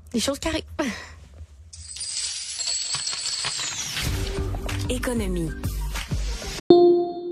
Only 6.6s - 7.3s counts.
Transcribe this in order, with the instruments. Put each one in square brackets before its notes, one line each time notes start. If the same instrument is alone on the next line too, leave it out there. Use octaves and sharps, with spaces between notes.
[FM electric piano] F4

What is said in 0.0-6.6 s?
Des choses qui arrivent. Économie.